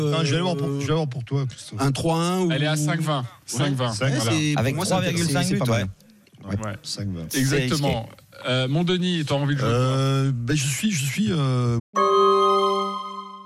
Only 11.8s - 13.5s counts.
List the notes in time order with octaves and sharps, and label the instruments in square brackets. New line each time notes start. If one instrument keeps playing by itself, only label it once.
[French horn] G3 [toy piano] G4 D5 C#6 [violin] C6 [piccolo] D#6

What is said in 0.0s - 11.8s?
euh, Non, je vais aller voir pour, je vais aller voir pour toi, Christophe. Un 3-1 ou... Elle est à 5,20. 5,20. Cinq, Voilà. Avec moi, ça- 3,5 c'est- c'est buts, pas mal. Ouais. Ouais. 5 20. Exactement. Euh, mon Denis, tu as envie de jouer Euh, ben je suis, je suis euh,